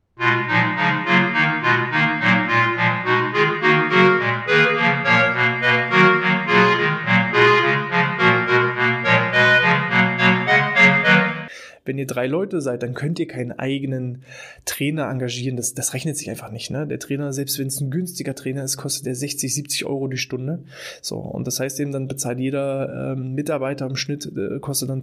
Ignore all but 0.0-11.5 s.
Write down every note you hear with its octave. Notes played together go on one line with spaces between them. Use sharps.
B2 G#3 F4
A#2 F3 G#3 D#4
C#3 F3 G#3 D#4
C#3 F#3 A#3 F4
D#3 A#3 D#4
B2 G#3 F4
D#3 A#3 D#4
A#2 F#3 A#3 D#4
A#2 G#3 F4
A#2 F3 G#3
B2 D#4 F#4
G#3
D#3 G#3 F4 G#4
D#3 A#3 D#4 F#4
C#3 F#3 A#3 F#4 A#4
A#2 G#3
D#3 A#3 G#4 B4
C#3 F3 A#3
A#2 F3 A#3 A#4 C#5
B2 A#3
B2 A#3 B4 D#5
D#3 F#3 A#3 F#4 A#4
D#3 F#3 A#3
B2 F#3 A#3 F4 G#4
D#3 G#3
A#2 F#3 A#3
B2 G#3 F4 G#4
C#3 G#3
C#3 F3 G#3
A#2 F3 A#3 F#4 A#4
B2 G#3 F#4 A#4
B2 A#3
A#2 F3 G#3 A#4 C#5
B2 G#3 B4 D#5
C#3 F3 G#3
B2 F#3 A#3
B2 F#3 A#3 C#5 F5
C#3 G#3 D#5 F#5
C#3 F#3 A#3 C#5 F5
D#3 F#3 A#3 B4 D#5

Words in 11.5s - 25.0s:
Wenn ihr drei Leute seid, dann könnt ihr keinen eigenen Trainer engagieren. Das, das rechnet sich einfach nicht. Ne? Der Trainer, selbst wenn es ein günstiger Trainer ist, kostet der 60, 70 Euro die Stunde. So, und das heißt eben, dann bezahlt jeder ähm, Mitarbeiter im Schnitt, äh, kostet dann